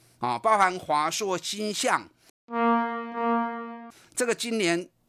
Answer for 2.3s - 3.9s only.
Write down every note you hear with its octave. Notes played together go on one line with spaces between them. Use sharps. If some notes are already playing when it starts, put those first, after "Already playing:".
A#3
A#3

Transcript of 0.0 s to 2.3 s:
啊，包含华硕、新象，